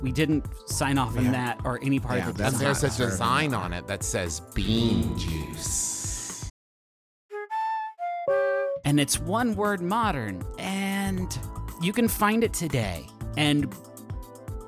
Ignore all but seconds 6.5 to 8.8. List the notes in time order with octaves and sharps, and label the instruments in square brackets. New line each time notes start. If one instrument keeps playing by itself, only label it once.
[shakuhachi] G#4
A5
F5
[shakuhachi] G4 [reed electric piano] C#5